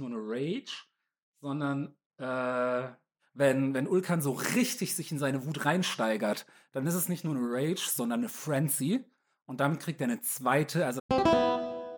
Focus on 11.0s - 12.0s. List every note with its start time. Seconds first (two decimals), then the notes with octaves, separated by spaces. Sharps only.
11.11 C4
11.18 G4
11.25 E4
11.33 B3